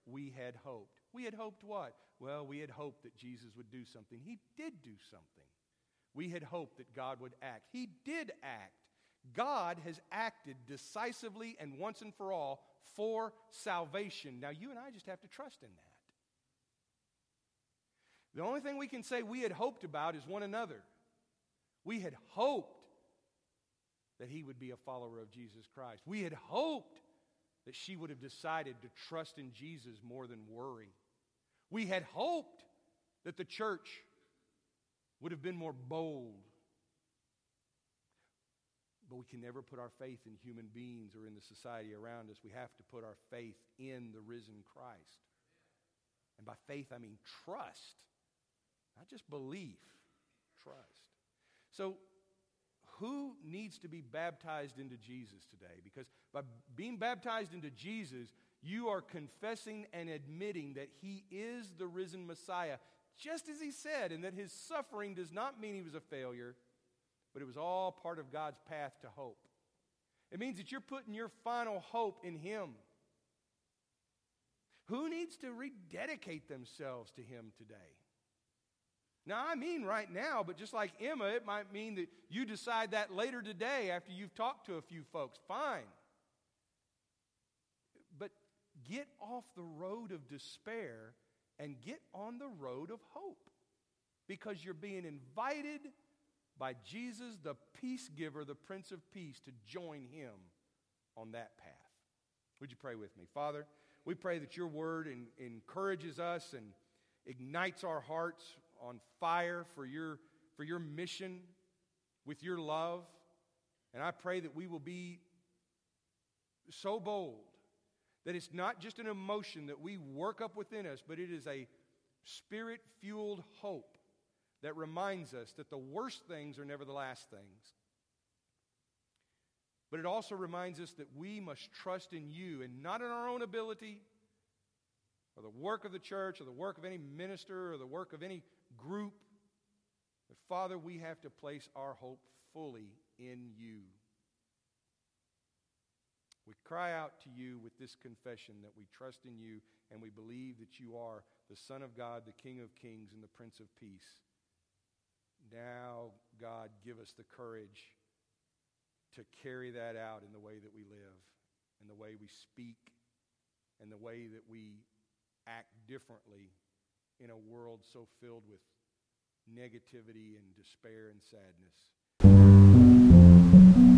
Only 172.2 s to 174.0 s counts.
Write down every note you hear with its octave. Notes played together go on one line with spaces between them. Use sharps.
G2
B2
F2
F#3
B3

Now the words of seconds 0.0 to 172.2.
We had hoped. We had hoped what? Well, we had hoped that Jesus would do something. He did do something. We had hoped that God would act. He did act. God has acted decisively and once and for all for salvation. Now, you and I just have to trust in that. The only thing we can say we had hoped about is one another. We had hoped that he would be a follower of Jesus Christ. We had hoped that she would have decided to trust in Jesus more than worry. We had hoped that the church would have been more bold. But we can never put our faith in human beings or in the society around us. We have to put our faith in the risen Christ. And by faith, I mean trust, not just belief, trust. So, who needs to be baptized into Jesus today? Because by being baptized into Jesus, you are confessing and admitting that He is the risen Messiah just as he said, and that his suffering does not mean he was a failure, but it was all part of God's path to hope. It means that you're putting your final hope in him. Who needs to rededicate themselves to him today? Now, I mean right now, but just like Emma, it might mean that you decide that later today after you've talked to a few folks. Fine. But get off the road of despair and get on the road of hope because you're being invited by Jesus, the peace giver, the Prince of Peace, to join him on that path. Would you pray with me? Father, we pray that your word in, encourages us and ignites our hearts on fire for your, for your mission with your love. And I pray that we will be so bold That it's not just an emotion that we work up within us, but it is a spirit fueled hope that reminds us that the worst things are never the last things. But it also reminds us that we must trust in you and not in our own ability or the work of the church or the work of any minister or the work of any group. But Father, we have to place our hope fully in you. We cry out to you with this confession that we trust in you and we believe that you are the Son of God, the King of kings, and the Prince of peace. Now, God, give us the courage to carry that out in the way that we live, in the way we speak, in the way that we act differently in a world so filled with negativity and despair and sadness.